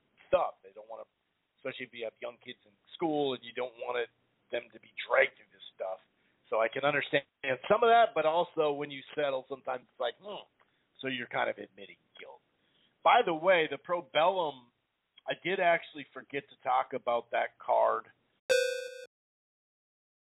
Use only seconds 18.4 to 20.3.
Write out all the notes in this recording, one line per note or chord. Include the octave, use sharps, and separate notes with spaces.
B4 C5